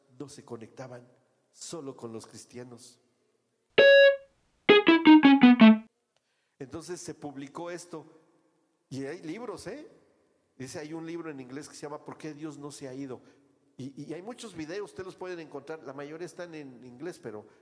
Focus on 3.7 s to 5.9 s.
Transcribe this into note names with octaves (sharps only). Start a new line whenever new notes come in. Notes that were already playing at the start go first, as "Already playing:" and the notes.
C#5
G#4
E4
D#4
C#4
B3
A3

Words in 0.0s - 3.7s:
no se conectaban, solo con los cristianos.